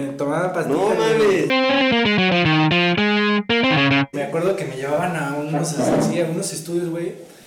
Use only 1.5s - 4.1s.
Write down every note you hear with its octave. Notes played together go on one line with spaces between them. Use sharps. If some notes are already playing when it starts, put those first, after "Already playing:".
Already playing: C4
C#4
C4
A#3
G#3
F#3
F3
D#3
F3
G#3
A#3
C4
D#3
C#3
C#3